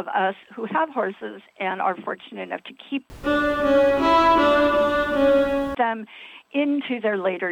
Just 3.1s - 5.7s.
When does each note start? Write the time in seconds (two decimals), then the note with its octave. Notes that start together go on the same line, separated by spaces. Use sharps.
3.24 D4
3.62 C#4
4.00 E4
4.38 D4
4.76 D4
5.14 C#4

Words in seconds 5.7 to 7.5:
them into their later